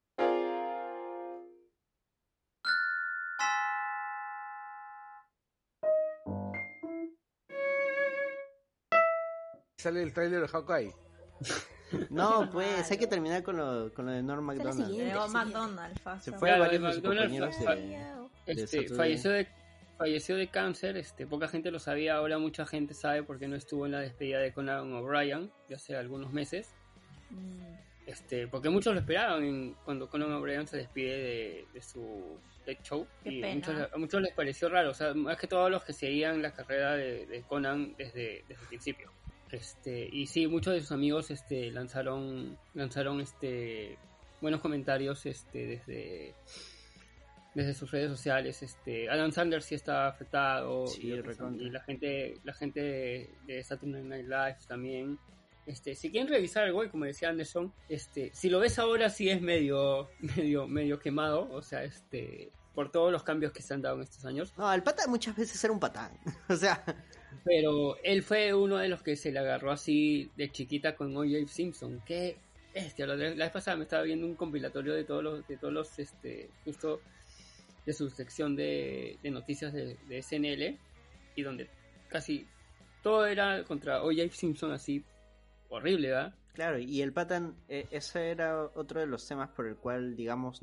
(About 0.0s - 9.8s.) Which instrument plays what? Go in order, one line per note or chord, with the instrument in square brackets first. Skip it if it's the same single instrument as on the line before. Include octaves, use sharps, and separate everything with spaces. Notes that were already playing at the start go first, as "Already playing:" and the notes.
[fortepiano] C4 F4 G#4 A#4 D5
[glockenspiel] F6 F#6 A6
G#5 C6 E6 A6 B6 E7
[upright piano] D#5
G1
C7
E4
[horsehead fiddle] C#5
[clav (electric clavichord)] E5